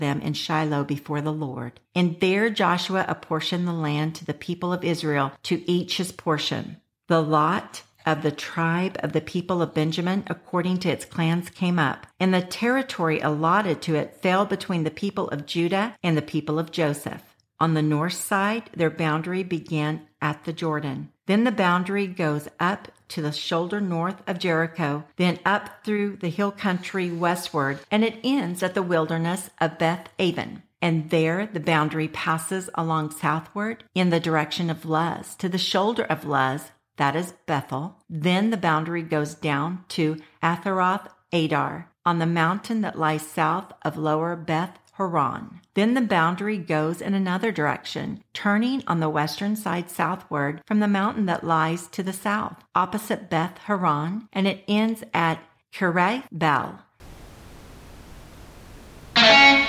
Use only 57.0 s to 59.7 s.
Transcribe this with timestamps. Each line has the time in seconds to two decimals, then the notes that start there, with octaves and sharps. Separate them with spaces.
59.17 A#3
59.23 A3
59.29 C#4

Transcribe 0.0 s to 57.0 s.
them in Shiloh before the Lord. And there Joshua apportioned the land to the people of Israel to each his portion. The lot of the tribe of the people of Benjamin according to its clans came up, and the territory allotted to it fell between the people of Judah and the people of Joseph. On the north side, their boundary began at the Jordan. Then the boundary goes up to the shoulder north of Jericho, then up through the hill country westward, and it ends at the wilderness of Beth Aven. And there the boundary passes along southward in the direction of Luz to the shoulder of Luz that is Bethel. Then the boundary goes down to Ataroth Adar on the mountain that lies south of lower Beth Horon. Then the boundary goes in another direction, turning on the western side southward from the mountain that lies to the south, opposite Beth Horon, and it ends at Kiriath Baal,